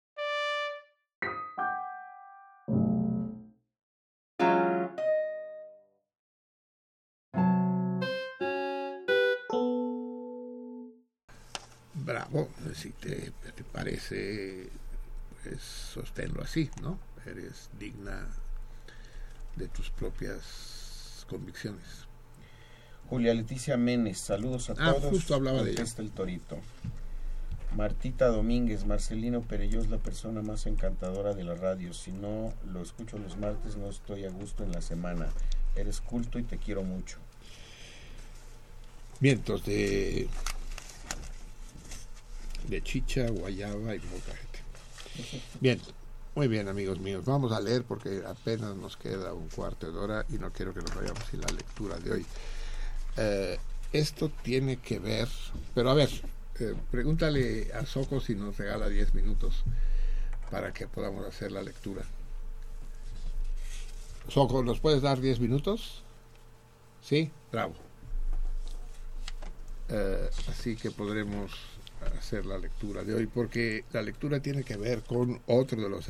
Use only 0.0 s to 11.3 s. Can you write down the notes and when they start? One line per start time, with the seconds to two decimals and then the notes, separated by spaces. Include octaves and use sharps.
0.18 D5
1.22 D#6 B6
1.57 F#5 G5 D6 G6
2.68 F1 B1
4.39 E3 F#3 G#3 C#4 F4
4.98 D#5
7.34 C3 F#3 A5
8.02 C5
8.41 C#4 F#4
9.08 G4 B4
9.50 B3 A4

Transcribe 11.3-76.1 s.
bravo, si te, parece, pues sosténlo así, ¿no? Eres digna de tus propias convicciones. Julia Leticia Menes, saludos a ah, todos. Justo hablaba de ella. el torito. Martita Domínguez, Marcelino Perello es la persona más encantadora de la radio. Si no lo escucho los martes, no estoy a gusto en la semana. Eres culto y te quiero mucho. Vientos de de chicha, guayaba y gente. Bien, muy bien amigos míos, vamos a leer porque apenas nos queda un cuarto de hora y no quiero que nos vayamos sin la lectura de hoy. Eh, esto tiene que ver, pero a ver, eh, pregúntale a Soco si nos regala 10 minutos para que podamos hacer la lectura. Soco, ¿nos puedes dar 10 minutos? Sí, bravo. Eh, así que podremos hacer la lectura de hoy, porque la lectura tiene que ver con otro de los